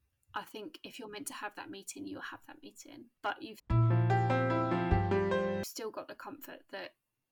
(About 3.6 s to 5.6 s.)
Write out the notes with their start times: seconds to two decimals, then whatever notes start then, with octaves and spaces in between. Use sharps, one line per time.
3.70 A#2 E4
3.90 F3
4.10 G4
4.30 C4
4.50 E4
4.71 F3
4.91 G2 G4
5.11 G3
5.31 C5